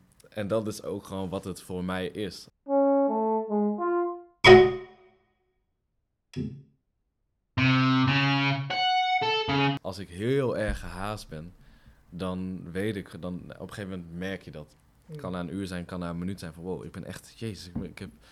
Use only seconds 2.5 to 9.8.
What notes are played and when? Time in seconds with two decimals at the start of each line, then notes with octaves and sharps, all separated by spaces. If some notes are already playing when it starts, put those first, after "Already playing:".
2.69 C#4
3.09 A3
3.50 G#3
3.79 F4
4.45 F#4 D#5 C6 C#6
7.58 C3
8.08 C#3
8.71 F#5
9.22 A4
9.49 C#3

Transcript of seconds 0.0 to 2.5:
en dat is ook gewoon wat het voor mij is.